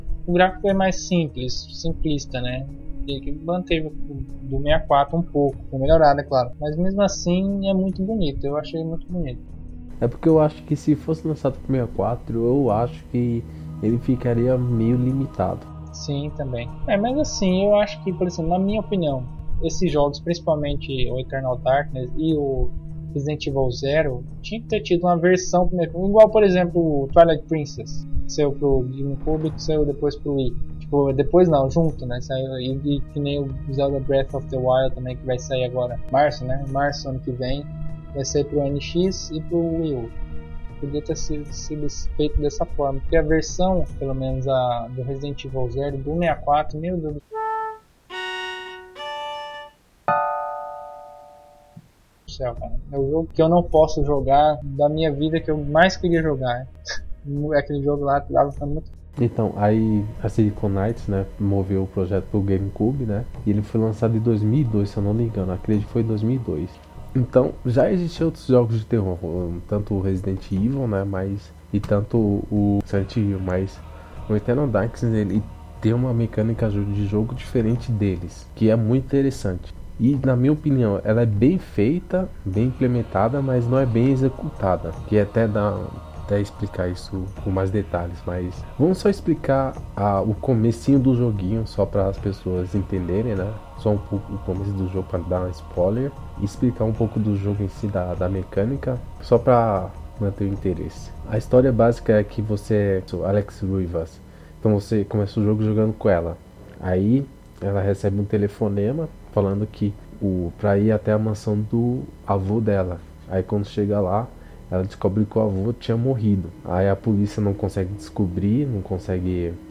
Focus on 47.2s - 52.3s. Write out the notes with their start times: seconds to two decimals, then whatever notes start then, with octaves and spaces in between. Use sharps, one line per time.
47.31 A4
48.10 F#4 A#5
48.96 D5 A5
50.08 D5 F5 F#5 A5 D#6